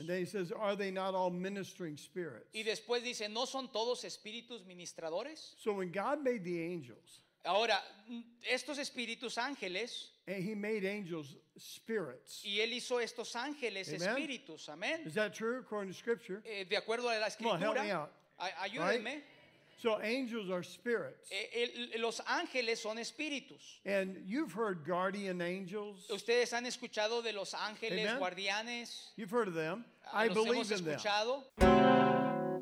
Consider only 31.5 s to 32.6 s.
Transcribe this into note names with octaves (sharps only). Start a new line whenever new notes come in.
C3 D#3 F#3 A3 C4 E4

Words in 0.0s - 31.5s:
And then he says, Are they not all ministering spirits? Y después dice, ¿no son todos espíritus ministradores? So when God made the angels, Ahora, mm, estos espíritus ángeles, and he made angels spirits. y él hizo estos ángeles Amen. espíritus, amén. Is that true according to Scripture? Eh, de acuerdo a la Come on, help me escritura, out. ayúdenme. So angels are spirits. Eh, el- los ángeles son espíritus. And you've heard guardian angels. Ustedes han escuchado de los ángeles Amen. guardianes. You've heard of them. Ah, I los believe hemos in them.